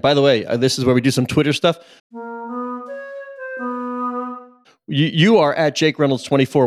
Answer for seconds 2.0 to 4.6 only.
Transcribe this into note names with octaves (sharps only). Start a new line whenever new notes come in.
A#3
B3
C#5
C5
B3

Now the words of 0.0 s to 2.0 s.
By the way, uh, this is where we do some Twitter stuff.